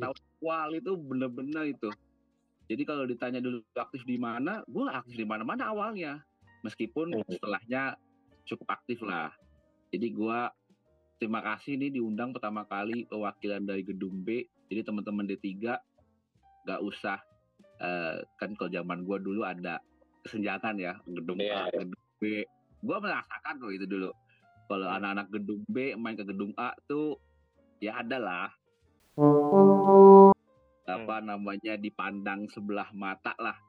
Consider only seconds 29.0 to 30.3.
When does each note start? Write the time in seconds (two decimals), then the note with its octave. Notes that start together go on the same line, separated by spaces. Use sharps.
29.19 D3
29.52 G3
29.86 G3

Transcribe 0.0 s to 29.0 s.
tahun awal itu bener-bener itu jadi kalau ditanya dulu aktif di mana gue aktif di mana-mana awalnya meskipun Hmm. setelahnya cukup aktif lah jadi gue terima kasih nih diundang pertama kali perwakilan dari gedung B jadi teman-teman D3 nggak usah eh, kan kalau zaman gue dulu ada kesenjangan ya gedung Iya, A iya. gedung B gue merasakan kok itu dulu. Kalau anak-anak gedung B main ke gedung A tuh ya ada lah.